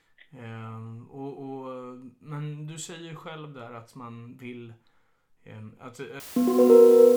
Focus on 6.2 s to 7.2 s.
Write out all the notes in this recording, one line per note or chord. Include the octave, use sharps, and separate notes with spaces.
B3
F#4
B4
A#4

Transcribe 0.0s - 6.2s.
Eh, och, och, men du säger själv där att man vill eh, att,